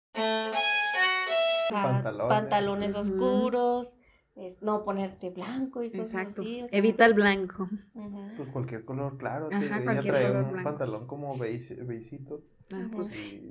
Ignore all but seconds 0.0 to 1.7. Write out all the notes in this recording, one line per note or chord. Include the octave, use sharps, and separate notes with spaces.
A3
G#5
F#4
E5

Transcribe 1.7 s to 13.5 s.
pantalones, pantalones oscuros, es, no ponerte blanco y cosas Exacto. así. Evita el blanco. Pues cualquier color, claro. Ajá, ella trae un pantalón como beige, Ah, pues sí.